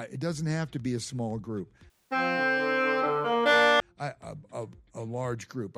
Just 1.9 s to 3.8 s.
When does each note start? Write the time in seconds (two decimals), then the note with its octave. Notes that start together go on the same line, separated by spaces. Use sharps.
2.12 F3 C4
2.35 D3
2.58 D3
2.79 D3
3.02 D3
3.24 A#3
3.46 A#3 D4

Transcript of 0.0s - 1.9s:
it doesn't have to be a small group,